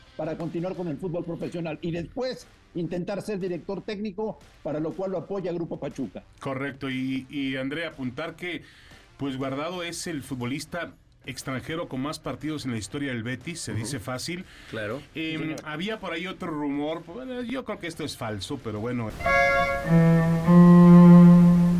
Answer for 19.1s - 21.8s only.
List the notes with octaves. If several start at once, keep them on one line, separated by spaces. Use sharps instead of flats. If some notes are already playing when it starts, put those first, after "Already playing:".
C#5 F5
E3
F3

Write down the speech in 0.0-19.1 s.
para continuar con el fútbol profesional y después intentar ser director técnico, para lo cual lo apoya Grupo Pachuca. Correcto. Y, y André, apuntar que, pues Guardado es el futbolista extranjero con más partidos en la historia del Betis, se dice fácil. Claro. Eh, había por ahí otro rumor, bueno, yo creo que esto es falso, pero bueno,